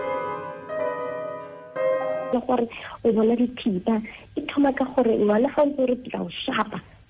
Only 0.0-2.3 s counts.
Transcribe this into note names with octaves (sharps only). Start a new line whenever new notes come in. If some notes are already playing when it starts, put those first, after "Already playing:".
Already playing: G#4 B4 C5 D5
D#5
B4 D5
C5 D#5
D#5 G5